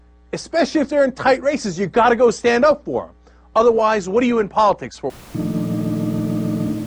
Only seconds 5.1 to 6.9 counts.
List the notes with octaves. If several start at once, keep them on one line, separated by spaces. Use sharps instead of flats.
A#2 D#3 F3 A3 D4 D#4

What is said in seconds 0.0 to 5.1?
Especially if they're in tight races, you got to go stand up for them. Otherwise, what are you in politics for?